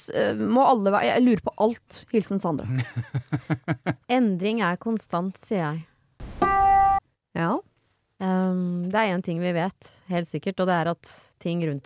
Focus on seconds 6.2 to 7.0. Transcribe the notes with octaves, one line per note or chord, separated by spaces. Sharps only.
G4